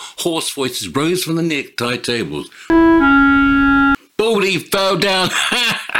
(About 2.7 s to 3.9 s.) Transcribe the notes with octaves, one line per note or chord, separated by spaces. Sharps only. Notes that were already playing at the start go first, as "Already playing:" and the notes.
Already playing: E4
C#4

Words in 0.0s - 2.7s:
Hoarse voices rose from the necktie tables.